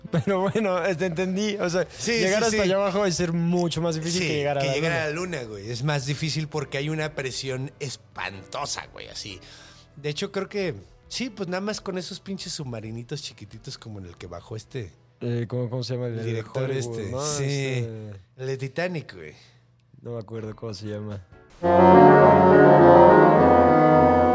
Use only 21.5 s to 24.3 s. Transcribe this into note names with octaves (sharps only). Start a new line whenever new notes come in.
F#2 F3
F#3
D3 A#3
G#3
F#2 F#3
F#3
D3 G#3
F3
F2 F3
F#3
D#3 G#3
A#3
F2 B3
D#3
F2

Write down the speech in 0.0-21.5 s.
Pero bueno, te entendí. O sea, Sí, llegar sí, hasta sí. allá abajo va a ser mucho más difícil que llegar a la llegar luna. a la luna, güey. Es más difícil porque hay una presión espantosa, güey, así. De hecho, creo que sí, pues nada más con esos pinches submarinitos chiquititos como en el que bajó este Eh, ¿cómo, cómo se llama el, el director Hollywood, este. no? Sí, Este, el de Titanic, güey. no me acuerdo cómo se llama.